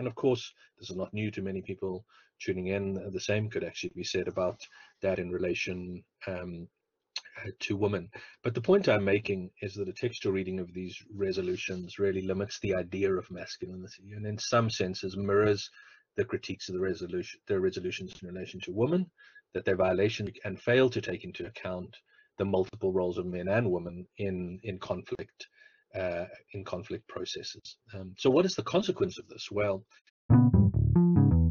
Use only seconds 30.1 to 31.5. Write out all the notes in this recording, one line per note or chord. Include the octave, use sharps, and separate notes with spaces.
A#2 C#3 F3 B3
E1 F2 G#2 G3
D1
F3
G#2 C#3
E2